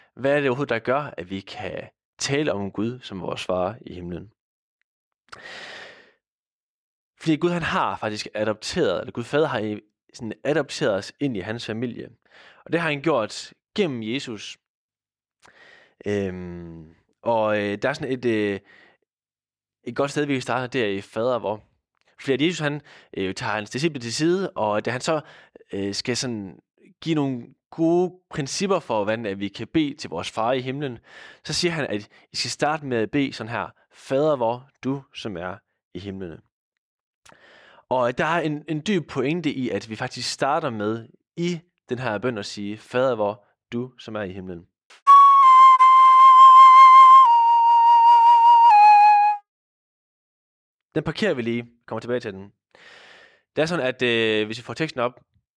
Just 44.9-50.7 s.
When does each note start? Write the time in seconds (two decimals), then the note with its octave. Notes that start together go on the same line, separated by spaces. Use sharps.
45.07 C#6
45.43 C6
45.79 C6
47.25 A#5
48.70 G#5